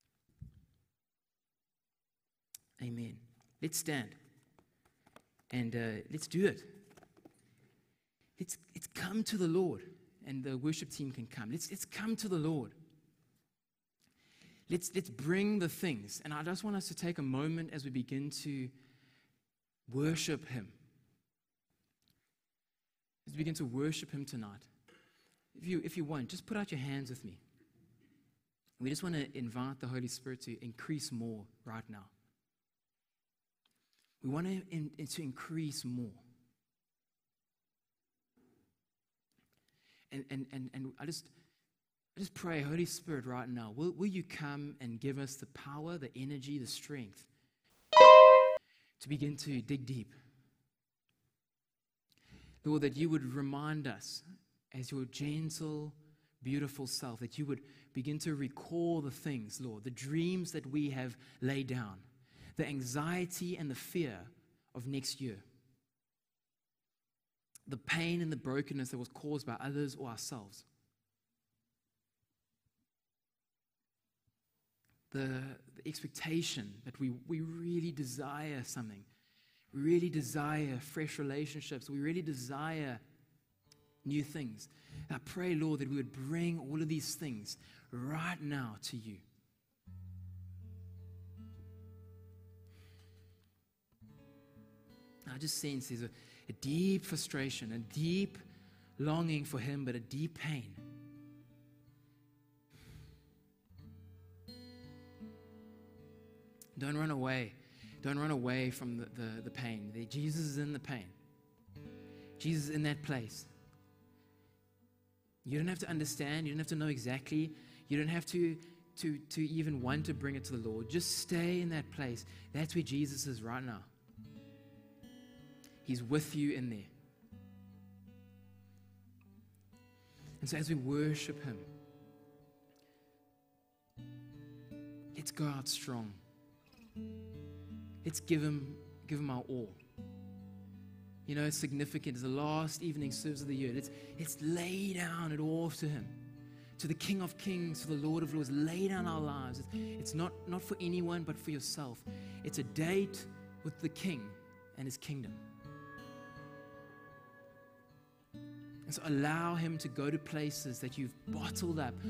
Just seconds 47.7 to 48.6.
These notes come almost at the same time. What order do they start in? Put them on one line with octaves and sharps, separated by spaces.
D#5 B5 C5 C6